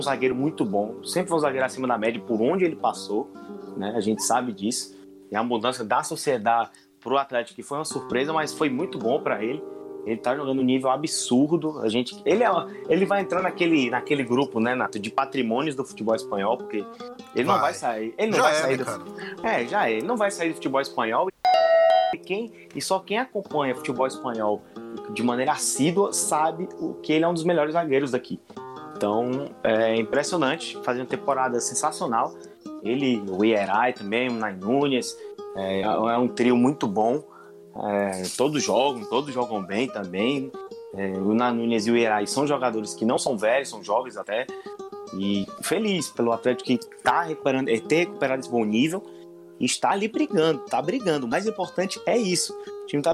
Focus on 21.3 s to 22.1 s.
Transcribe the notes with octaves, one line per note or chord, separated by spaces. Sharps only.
F#5
E5
F#5